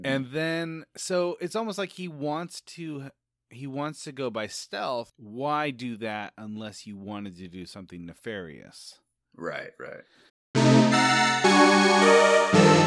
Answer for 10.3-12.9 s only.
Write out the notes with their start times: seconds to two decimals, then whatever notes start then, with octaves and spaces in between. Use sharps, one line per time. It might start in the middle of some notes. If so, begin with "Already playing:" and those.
10.55 C3 A3 D#4
10.92 F#5 A#5 E6 A6 C7
11.44 G3 D4 F#4 G#5 C#6 C#7
12.01 A#4 D5 D#5
12.53 G2 D#3 F3 A4 E6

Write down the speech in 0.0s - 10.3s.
And then so it's almost like he wants to he wants to go by stealth. Why do that unless you wanted to do something nefarious? right, right.